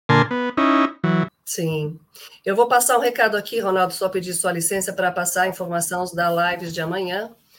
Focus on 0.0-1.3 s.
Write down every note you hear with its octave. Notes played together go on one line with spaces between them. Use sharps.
A#2 D3 A#4 G#5 A5 C6
B3
C#4 D#4 E4
E3 F#3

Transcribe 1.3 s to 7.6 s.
Sim. Eu vou passar um recado aqui, Ronaldo, só pedir sua licença para passar a informação da lives de amanhã.